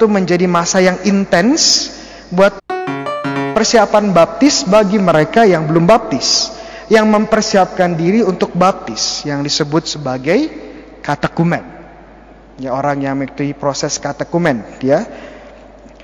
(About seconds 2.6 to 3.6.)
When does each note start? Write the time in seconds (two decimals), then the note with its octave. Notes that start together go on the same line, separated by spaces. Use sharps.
2.70 F#4
2.87 C#3
3.06 D5
3.24 C#3
3.36 C#3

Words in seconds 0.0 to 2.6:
menjadi masa yang intens buat